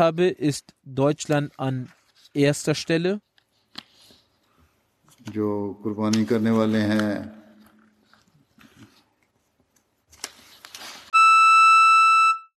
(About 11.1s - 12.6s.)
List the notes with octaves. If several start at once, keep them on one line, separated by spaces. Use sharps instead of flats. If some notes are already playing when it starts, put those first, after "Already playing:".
E6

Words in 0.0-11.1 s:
habe, ist Deutschland an erster Stelle. जो कुर्बानी करने वाले हैं